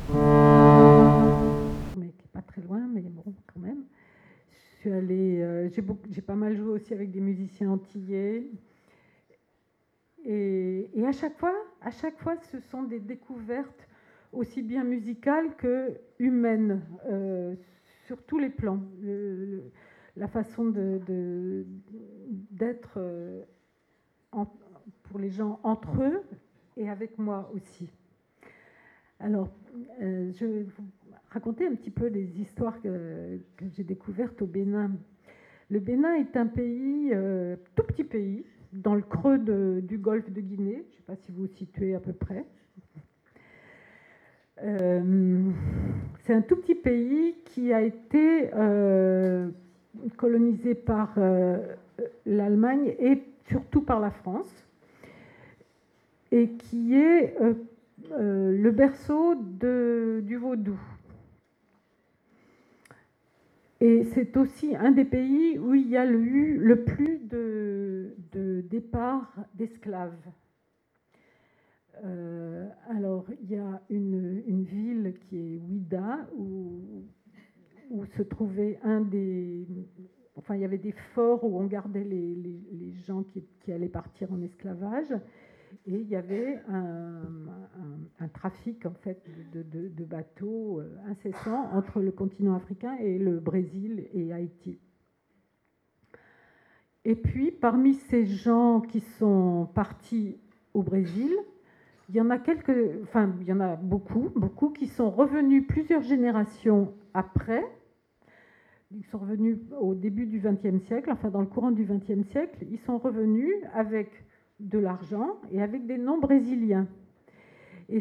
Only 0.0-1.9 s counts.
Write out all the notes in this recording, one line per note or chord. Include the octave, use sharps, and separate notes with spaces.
D3 A3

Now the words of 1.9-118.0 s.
mais qui n'est pas très loin, mais bon, quand même suis allée, euh, j'ai, pas mal joué aussi avec des musiciens antillais. Et, à chaque fois, à chaque fois, ce sont des découvertes aussi bien musicales que humaines, euh, sur tous les plans. la façon de, d'être euh, pour les gens entre eux et avec moi aussi. Alors, je raconter un petit peu les histoires que, j'ai découvertes au Bénin. Le Bénin est un pays, euh, tout petit pays, dans le creux du golfe de Guinée. Je ne sais pas si vous vous situez à peu près. Euh, c'est un tout petit pays qui a été euh, colonisé par l'Allemagne et surtout par la France, et qui est le berceau du vaudou. Et c'est aussi un des pays où il y a eu le plus de, départs d'esclaves. Euh, alors, il y a une, ville qui est Ouida, où, se trouvait un des. Enfin, il y avait des forts où on gardait les, gens qui, allaient partir en esclavage. Et il y avait un, trafic en fait de, bateaux euh, incessant entre le continent africain et le Brésil et Haïti. Et puis, parmi ces gens qui sont partis au Brésil, il y en a quelques, enfin, il y en a beaucoup, beaucoup qui sont revenus plusieurs générations après. Ils sont revenus au début du XXe siècle, enfin dans le courant du XXe siècle. Ils sont revenus avec de l'argent et avec des noms brésiliens. Et